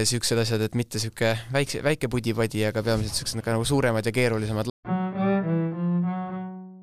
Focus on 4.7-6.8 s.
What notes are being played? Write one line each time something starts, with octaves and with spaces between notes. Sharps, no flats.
F#3
G3
E3
F3
F#3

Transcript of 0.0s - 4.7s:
niisugused asjad, et mitte niisugune väikse, väike pudi-padi, aga peamiselt niisugused nagu suuremad ja keerulisemad